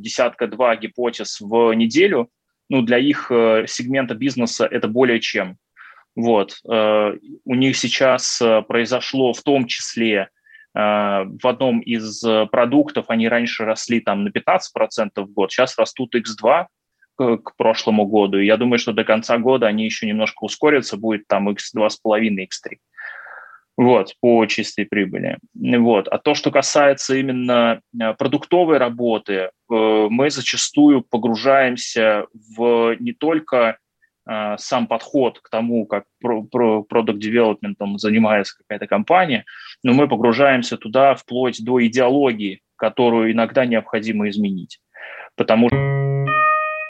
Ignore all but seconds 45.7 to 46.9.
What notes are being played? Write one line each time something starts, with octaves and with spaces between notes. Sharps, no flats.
C#3
D#5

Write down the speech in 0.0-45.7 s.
десятка-два гипотез в неделю. Ну, для их э, сегмента бизнеса это более чем. Вот. У них сейчас произошло в том числе в одном из продуктов, они раньше росли там на 15% в год, сейчас растут x2 к прошлому году. Я думаю, что до конца года они еще немножко ускорятся, будет там x2,5, x3 вот, по чистой прибыли. Вот. А то, что касается именно э, продуктовой работы, э, мы зачастую погружаемся в не только э, сам подход к тому, как продукт девелопментом занимается какая-то компания, но мы погружаемся туда вплоть до идеологии, которую иногда необходимо изменить. Потому